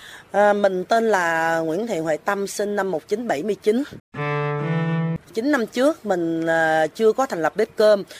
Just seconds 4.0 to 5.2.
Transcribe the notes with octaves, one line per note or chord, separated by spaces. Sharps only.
D3
E3